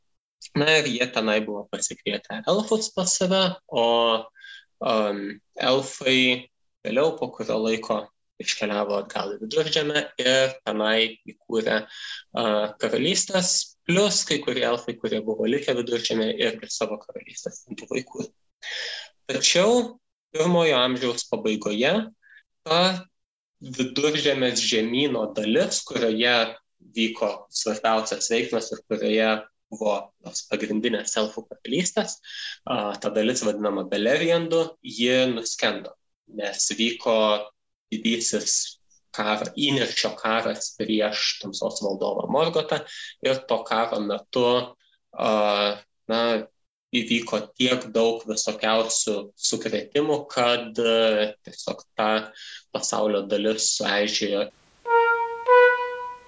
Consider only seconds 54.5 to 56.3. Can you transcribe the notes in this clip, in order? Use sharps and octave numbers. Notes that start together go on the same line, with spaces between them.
A#4
B4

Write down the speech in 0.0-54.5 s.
Na ir jie tenai buvo pasikvietę elfus pas save, o um, elfai vėliau po kurio laiko iškeliavo atgal į viduržėmę ir tenai įkūrė uh, karalystės, plus kai kurie elfai, kurie buvo likę viduržėmė irgi savo karalystės buvo įkūrę. Tačiau pirmojo amžiaus pabaigoje ta viduržėmės žemynų dalis, kurioje vyko svarbiausias veiksmas ir kurioje buvo tos pagrindinės elfų karalystės, ta dalis vadinama Beleriandu, ji nuskendo, nes vyko didysis karo, įniršio karas prieš tamsos valdovą Morgotą ir to karo metu na, įvyko tiek daug visokiausių sukretimų, kad e, tiesiog ta pasaulio dalis suaižėjo